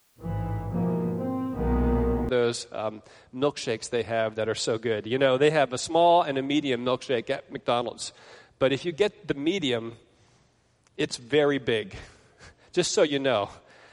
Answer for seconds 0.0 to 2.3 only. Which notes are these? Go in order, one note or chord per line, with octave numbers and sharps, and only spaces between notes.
A1 G#2 E3
G#2 B2 E3 F3 A#3
C4
B1 A#2 D#3 G#3 A#3 B3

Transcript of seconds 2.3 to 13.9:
those um, milkshakes they have that are so good. You know, they have a small and a medium milkshake at McDonald's. But if you get the medium, it's very big, just so you know.